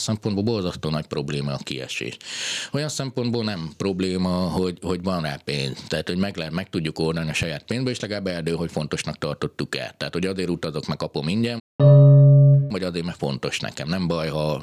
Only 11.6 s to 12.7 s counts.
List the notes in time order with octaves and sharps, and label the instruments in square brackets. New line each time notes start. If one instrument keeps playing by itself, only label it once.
[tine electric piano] C#3 D5